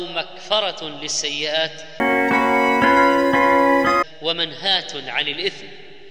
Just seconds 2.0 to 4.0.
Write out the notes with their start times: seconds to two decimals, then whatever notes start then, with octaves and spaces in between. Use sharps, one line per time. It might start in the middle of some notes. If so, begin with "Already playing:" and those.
Already playing: A#3 C#4 F#4
2.27 A#5
2.31 A#3 C#4 F#4 B5
2.82 C#4 F4 B4
3.33 C#4 F4 B4
3.84 C#4 F4 D#6